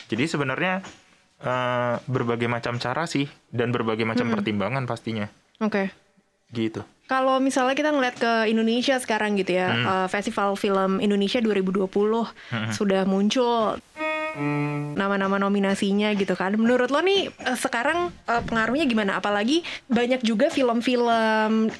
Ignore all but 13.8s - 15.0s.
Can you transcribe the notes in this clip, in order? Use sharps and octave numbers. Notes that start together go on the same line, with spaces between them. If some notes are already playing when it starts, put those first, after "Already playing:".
D#4
D3